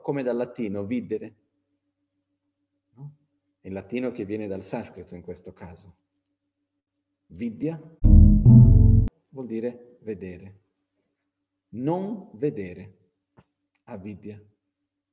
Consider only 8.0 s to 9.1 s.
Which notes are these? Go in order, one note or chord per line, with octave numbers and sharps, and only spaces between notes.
E1 D#2 G#2
B2 A3
F1 A2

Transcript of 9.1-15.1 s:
vuol dire vedere, non vedere, avidya.